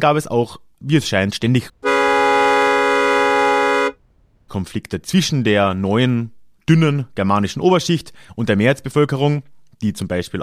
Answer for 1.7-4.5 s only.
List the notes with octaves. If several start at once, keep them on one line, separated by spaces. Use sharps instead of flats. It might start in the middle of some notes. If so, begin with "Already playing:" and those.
C#4 G#4 B4